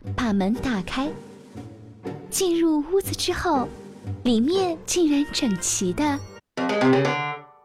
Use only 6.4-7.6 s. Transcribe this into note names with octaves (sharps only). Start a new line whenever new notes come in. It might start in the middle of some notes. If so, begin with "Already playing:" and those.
F2
G#3
C3
C#3
D3